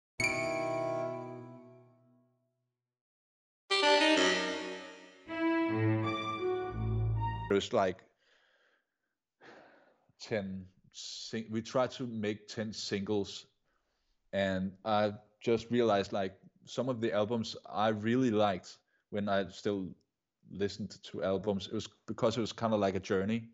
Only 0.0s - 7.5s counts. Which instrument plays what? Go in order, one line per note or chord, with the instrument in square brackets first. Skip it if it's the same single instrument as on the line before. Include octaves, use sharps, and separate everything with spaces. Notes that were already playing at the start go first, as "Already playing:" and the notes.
[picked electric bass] B2 [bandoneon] D#3 E4 [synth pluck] C#7 D7
[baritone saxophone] G4
D4
D#4
F#2
[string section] E4
A2
D6
F#4
A1
A#5